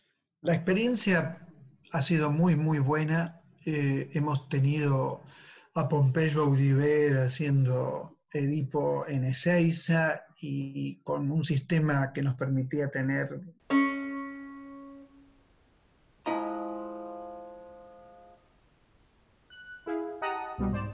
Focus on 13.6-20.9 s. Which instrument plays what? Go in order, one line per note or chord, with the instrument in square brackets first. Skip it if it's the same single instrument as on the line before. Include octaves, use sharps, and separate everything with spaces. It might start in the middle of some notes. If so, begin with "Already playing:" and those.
[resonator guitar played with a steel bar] C#4 C#5
[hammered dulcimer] F3 G#3 [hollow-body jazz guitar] E4 D#5 A#5
[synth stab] F#6
E4 G#4 F5
G4 D#5 F#5 A5 A#5 D#6
C2 B2 G3
G#2 C5 D5 E7